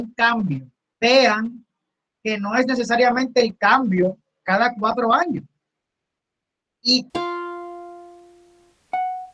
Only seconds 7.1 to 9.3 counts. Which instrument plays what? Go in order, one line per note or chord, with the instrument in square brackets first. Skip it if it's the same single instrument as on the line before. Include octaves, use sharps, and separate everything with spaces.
[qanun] F4 F5 D6
[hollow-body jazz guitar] F#5